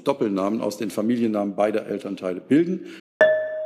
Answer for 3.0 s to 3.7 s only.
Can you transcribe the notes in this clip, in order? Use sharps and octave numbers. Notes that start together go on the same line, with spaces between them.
D#5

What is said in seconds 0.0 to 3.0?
Doppelnamen aus den Familiennamen beider Elternteile bilden